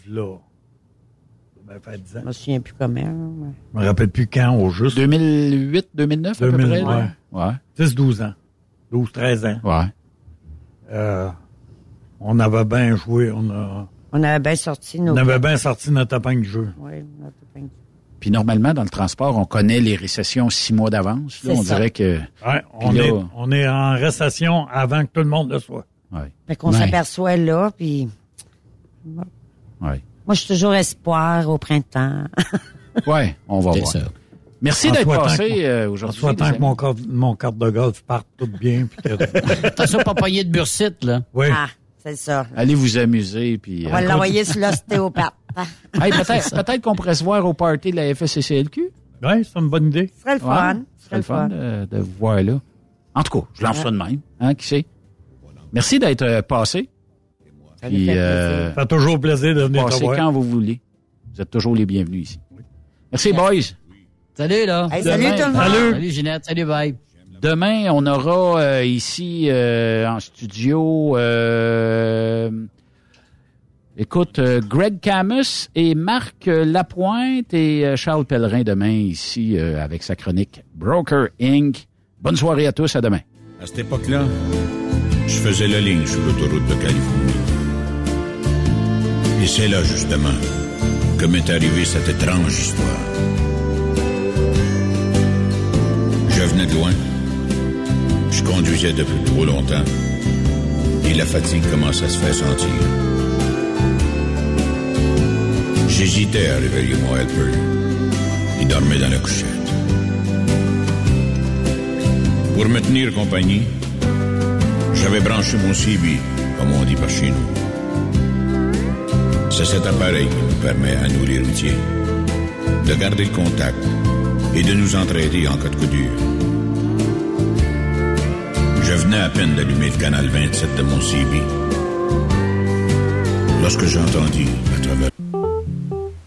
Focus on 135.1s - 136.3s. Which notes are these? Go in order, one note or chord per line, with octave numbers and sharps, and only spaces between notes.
F3
G4
E2 A4
C#3 F3
E2 G4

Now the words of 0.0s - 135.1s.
là, ça va faire 10 ans. Je me souviens plus comment. là, mais- Je me rappelle plus quand au juste. 2008, 2009 à peu 2000, près? ouais. là? Ouais. 10, 12 ans. 12, 13 ans. Ouais. Euh, on avait bien joué, on, a, On avait bien sorti nos... on avait bien sorti notre épingle du jeu. Oui, notre épingle. Puis normalement, dans le transport, on connaît les récessions six mois d'avance. On ça. dirait que... Ouais, on, là- est, on est en récession avant que tout le monde le soit. Ouais. Fait qu'on Ouais. s'aperçoit là, puis... Ouais. Moi, je suis toujours espoir au printemps. Ouais, on va voir. ça. Merci d'être passé euh, aujourd'hui. les que mon, amis. carte- mon carte de golf parte tout bien. Attention, pas pogner de bursite, là. oui. Ah, c'est ça. Allez vous amuser. Puis, On va euh, l'envoyer sur l'ostéopathe. hey, peut-être peut-être qu'on pourrait se voir au party de la FSCCLQ. Oui, c'est une bonne idée. Ce serait le fun. Ouais, Ce serait le fun de, de vous voir là. En tout cas, je lance ça de même. Hein, qui sait? Merci d'être euh, passé. Ça Puis, fait euh, Ça fait toujours plaisir de venir te passez voir. quand vous voulez. Vous êtes toujours les bienvenus ici. Merci, boys. Salut, là. Hey, salut tout le monde. Salut. Salut, Ginette. Salut, bye. Demain, on aura euh, ici euh, en studio, euh, écoute, Greg Camus et Marc Lapointe et Charles Pellerin demain ici avec sa chronique Broker Inc. Bonne soirée à tous, à demain. À cette époque-là, je faisais la ligne sur l'autoroute de Californie. Et c'est là, justement, que m'est arrivée cette étrange histoire. Je venais de loin. Je conduisais depuis trop longtemps. Et la fatigue commence à se faire sentir. J'hésitais à réveiller mon helper. Il dormait dans la couchette. Pour me tenir compagnie, j'avais branché mon CB, comme on dit par chez nous. C'est cet appareil qui nous permet, à nous les routiers, de garder le contact et de nous entraider en cas de coup dur. Venais à peine d'allumer le canal 27 de mon CB lorsque j'ai entendu, à travers